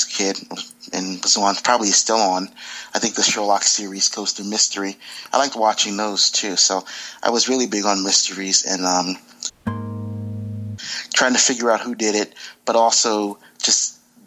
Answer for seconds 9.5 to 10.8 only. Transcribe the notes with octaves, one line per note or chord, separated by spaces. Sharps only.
G#2 A#3 C6